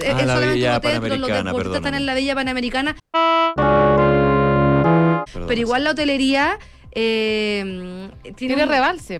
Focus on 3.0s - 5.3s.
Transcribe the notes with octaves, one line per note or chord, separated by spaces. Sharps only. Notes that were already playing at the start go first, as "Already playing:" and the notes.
E4
C#2 C#3 C#4 D4 F#4
F4 C5
E3 F4 G#4